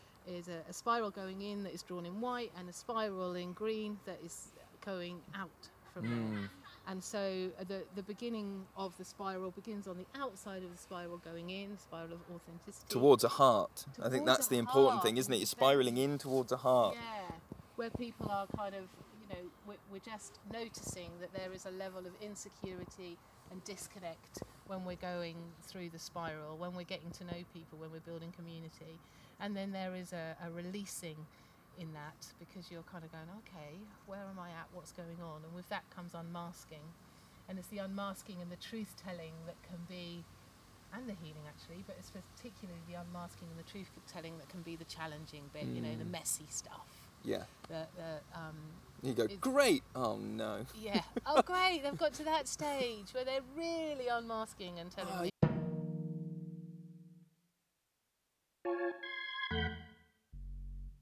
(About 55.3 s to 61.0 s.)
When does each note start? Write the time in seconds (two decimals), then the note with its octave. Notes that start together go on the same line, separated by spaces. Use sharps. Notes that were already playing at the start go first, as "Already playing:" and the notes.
55.42 D#3 F3 A#3
58.65 F4 C#5 G#5 A5
59.03 C6 G#6
59.51 E2 A3 F#5 B5 G6
60.33 F#1